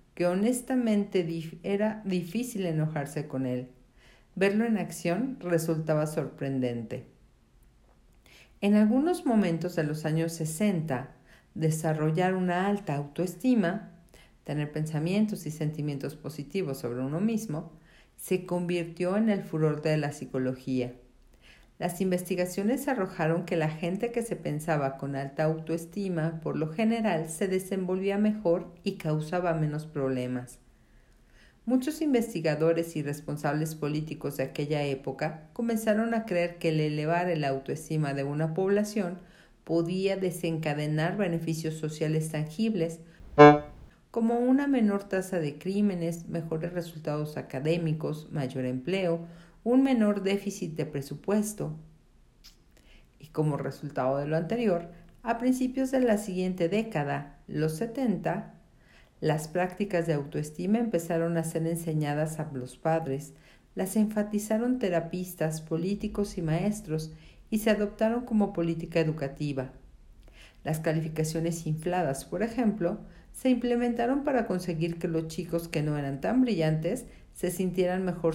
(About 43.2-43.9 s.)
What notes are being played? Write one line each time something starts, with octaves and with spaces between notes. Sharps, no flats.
D3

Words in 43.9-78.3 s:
como una menor tasa de crímenes, mejores resultados académicos, mayor empleo, un menor déficit de presupuesto. Y como resultado de lo anterior, a principios de la siguiente década, los 70, las prácticas de autoestima empezaron a ser enseñadas a los padres, las enfatizaron terapistas, políticos y maestros y se adoptaron como política educativa. Las calificaciones infladas, por ejemplo, se implementaron para conseguir que los chicos que no eran tan brillantes se sintieran mejor